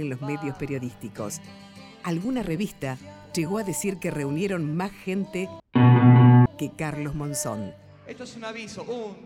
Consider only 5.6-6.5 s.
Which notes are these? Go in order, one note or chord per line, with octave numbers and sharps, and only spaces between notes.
B2
B2
B2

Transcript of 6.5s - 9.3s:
que Carlos Monzón. Esto es un aviso. Un,